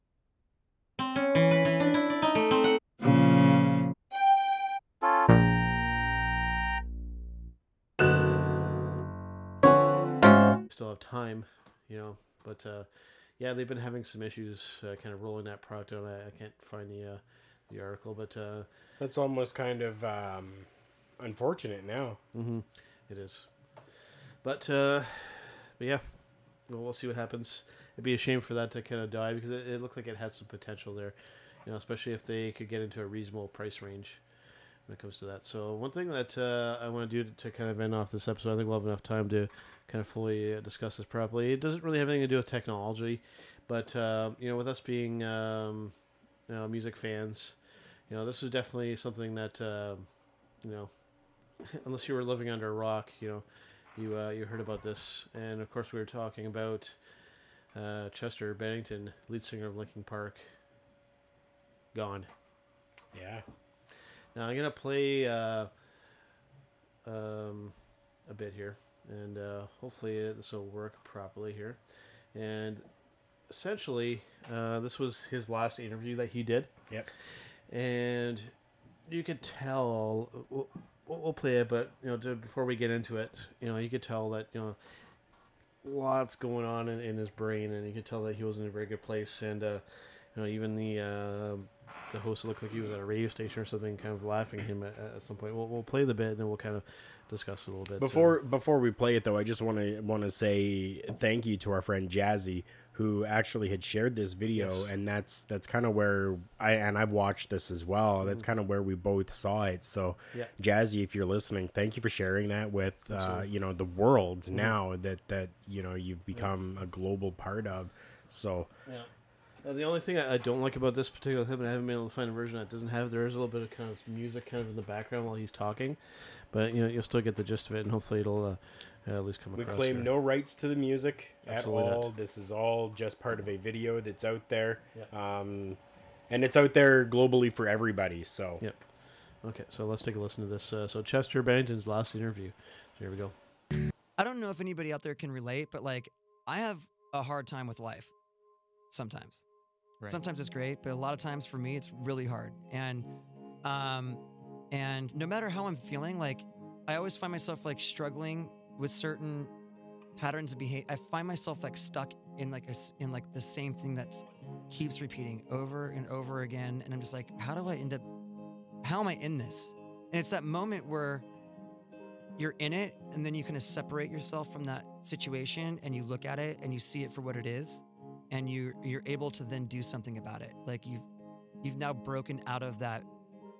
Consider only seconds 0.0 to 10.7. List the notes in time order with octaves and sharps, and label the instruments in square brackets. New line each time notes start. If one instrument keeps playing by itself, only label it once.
[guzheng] C4
C#4
E3
B4
E3
D4
E4
D5
D#4
A3
C4
F#5
[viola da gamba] A#2 C#3 F3
[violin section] G5
[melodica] C#4 F4 A4
[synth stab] A#1 [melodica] G5 A#5
[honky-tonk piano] F#1 F#6 E7 [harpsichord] D2 B2
[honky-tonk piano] D3 F3 C4 [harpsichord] B4 F#5 G#5 [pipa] C#5
[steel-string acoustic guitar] G#2 [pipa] C3 C#4 F4 [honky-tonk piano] F#4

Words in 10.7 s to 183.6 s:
still have time. You know, but uh, yeah, they've been having some issues, uh, kind of rolling that product out. I, I can't find the uh, the article, but uh, That's almost kind of um, unfortunate now. hmm it is. But uh, but yeah, we'll, we'll see what happens. It'd be a shame for that to kind of die because it, it looked like it had some potential there. You know, especially if they could get into a reasonable price range when it comes to that. So one thing that uh, I want to do to kind of end off this episode, I think we'll have enough time to kind of fully uh, discuss this properly. It doesn't really have anything to do with technology, but uh, you know, with us being um, you know, music fans, you know, this is definitely something that uh, you know, unless you were living under a rock, you know, you uh, you heard about this, and of course we were talking about uh, Chester Bennington, lead singer of Linkin Park, gone. Yeah. Now I'm gonna play uh, um, a bit here, and uh, hopefully this will work properly here. And essentially, uh, this was his last interview that he did. Yep. And you could tell. We'll, we'll play it, but you know, to, before we get into it, you know, you could tell that you know lots going on in, in his brain, and you could tell that he was in a very good place. And uh, you know, even the uh, the host looked like he was at a radio station or something, kind of laughing at him at, at some point. We'll, we'll play the bit, and then we'll kind of discuss it a little bit. Before before we play it though, I just want to want to say thank you to our friend Jazzy who actually had shared this video Yes. and that's that's kind of where I and I've watched this as well. That's kind of where we both saw it. So Mm-hmm. Yeah. Jazzy, if you're listening, thank you for sharing that with uh, you know the world Mhm. now that that you know you've become a global part of. So Yeah. Uh, the only thing I, I don't like about this particular clip, and I haven't been able to find a version that doesn't have, there is a little bit of kind of music kind of in the background while he's talking, but you know you'll still get the gist of it, and hopefully it'll uh, uh, at least come We claim here. no rights to the music Absolutely at all. not. This is all just part of a video that's out there. Yeah. Um, and it's out there globally for everybody. So Yep. Okay, so let's take a listen to this. Uh, so Chester Bennington's last interview. So here we go. I don't know if anybody out there can relate, but like I have a hard time with life sometimes. Right. Sometimes it's great, but a lot of times for me it's really hard. And um and no matter how I'm feeling, like I always find myself like struggling with certain patterns of behavior. I find myself like stuck in like a in like the same thing that keeps repeating over and over again and I'm just like how do I end up how am I in this? And it's that moment where you're in it and then you kind of separate yourself from that situation and you look at it and you see it for what it is and you you're able to then do something about it like you've you've now broken out of that